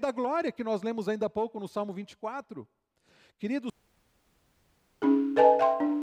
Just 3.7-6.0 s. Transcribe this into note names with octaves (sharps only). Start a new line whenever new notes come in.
C#4 D#4 G#4
A4 B4 D#5 G#5 A5
E5 G5 C6
D4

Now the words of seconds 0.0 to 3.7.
da Glória, que nós lemos ainda há pouco no Salmo 24. Querido,